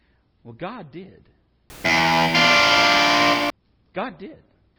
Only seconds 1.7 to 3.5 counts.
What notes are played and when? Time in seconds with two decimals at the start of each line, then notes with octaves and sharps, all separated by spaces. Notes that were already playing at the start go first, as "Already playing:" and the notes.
1.85 E2
2.35 D4 F4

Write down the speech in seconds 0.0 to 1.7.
Well, God did.